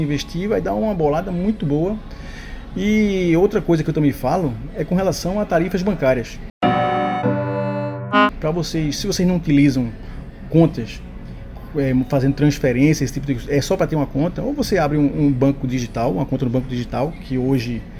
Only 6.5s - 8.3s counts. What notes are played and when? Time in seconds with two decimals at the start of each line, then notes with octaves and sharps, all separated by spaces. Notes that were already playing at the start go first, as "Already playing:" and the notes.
6.63 A#1 G2 B2 D5 F#5
7.23 G2 B2 D4 B4
8.13 G#3 C4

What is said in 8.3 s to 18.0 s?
Para vocês, se vocês não utilizam contas é, fazendo transferência, esse tipo de é só para ter uma conta, ou você abre um, um, banco digital, uma conta no banco digital, que hoje